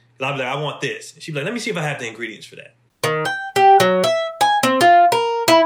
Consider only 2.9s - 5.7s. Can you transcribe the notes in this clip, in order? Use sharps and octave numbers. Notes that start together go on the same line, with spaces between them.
D#3
G5
G4
F#3
E5
G#5
C4
F4
A#4
E4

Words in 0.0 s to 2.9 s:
I'll be like, I want this. And she'd be like, let me see if I have the ingredients for that.